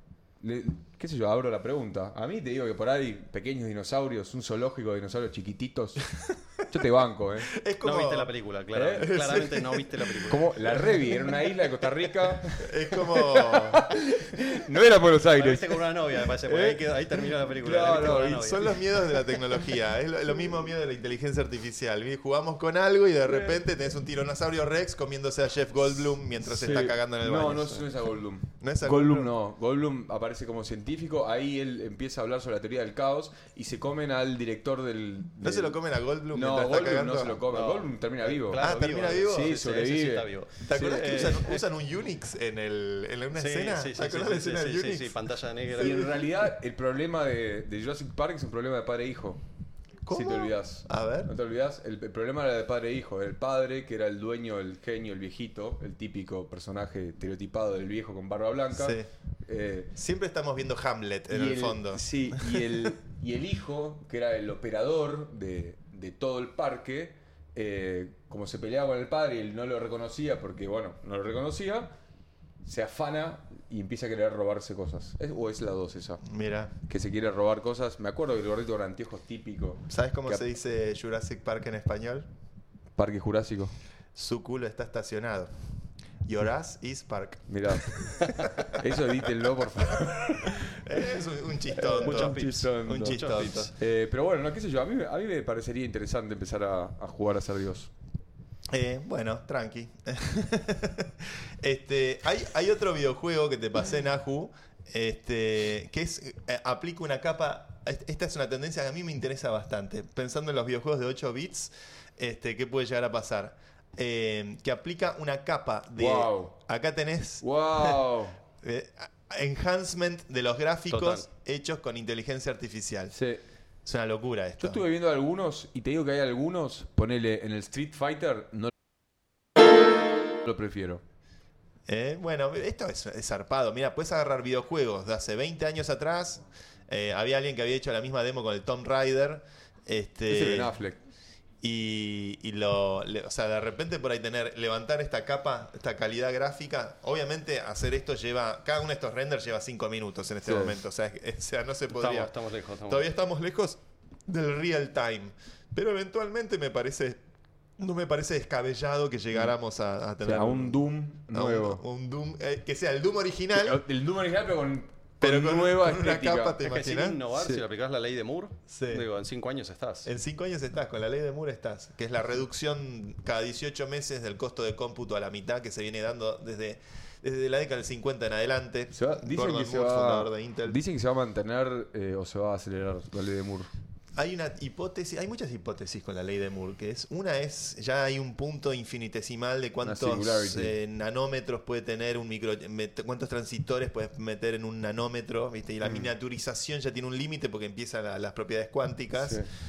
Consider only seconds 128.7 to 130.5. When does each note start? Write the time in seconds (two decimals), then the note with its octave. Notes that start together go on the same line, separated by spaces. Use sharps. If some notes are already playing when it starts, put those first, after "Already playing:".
129.56 A3 A#3 D#4 F4 A4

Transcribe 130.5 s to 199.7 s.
lo prefiero. Eh, bueno, esto es, es zarpado. Mira, puedes agarrar videojuegos de hace 20 años atrás. Eh, había alguien que había hecho la misma demo con el Tomb Raider. Este, Ese Ben Affleck. Y, y lo, le- o sea, de repente por ahí tener, levantar esta capa, esta calidad gráfica, obviamente hacer esto lleva, cada uno de estos renders lleva 5 minutos en este Sí. momento, o sea, es- o sea, no se podría. Estamos, estamos lejos. Estamos Todavía estamos lejos del real time, pero eventualmente me parece, no me parece descabellado que llegáramos a, a O tener sea, a un Doom a un- nuevo. un Doom, eh, que sea el Doom original. El Doom original, pero con Pero con, nueva con una capa, ¿te Es que sin innovar, Sí. si le aplicás la ley de Moore, Sí. digo, en cinco años estás. En cinco años estás, con la ley de Moore estás, que es la reducción cada 18 meses del costo de cómputo a la mitad que se viene dando desde, desde la década del 50 en adelante. Se va- dicen, Gordon que se va, fundador de Intel. dicen que se va a mantener eh, o se va a acelerar la ley de Moore. Hay una hipótesis, hay muchas hipótesis con la ley de Moore, que es una es ya hay un punto infinitesimal de cuántos eh, nanómetros puede tener un micro, met- cuántos transitores puedes meter en un nanómetro, ¿viste? Y la Mm. miniaturización ya tiene un límite porque empiezan la- las propiedades cuánticas Sí.